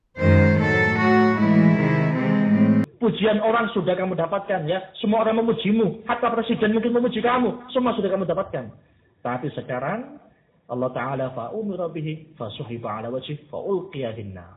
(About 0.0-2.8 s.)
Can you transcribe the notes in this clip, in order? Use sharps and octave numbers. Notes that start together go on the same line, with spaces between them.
F#2 D#3 G#3 C5
A2 F#3 A4
A2 F#3 F#4
A2 E3 G#3 E4
C3 D#3 G#3
C3 E3 G#3 C4
A2 C4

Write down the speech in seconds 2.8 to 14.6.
Pujian orang sudah kamu dapatkan ya. Semua orang memujimu. Hatta presiden mungkin memuji kamu. Semua sudah kamu dapatkan. Tapi sekarang, Allah Ta'ala fa'umira bihi fasuhiba ala wajih fa'ulqiya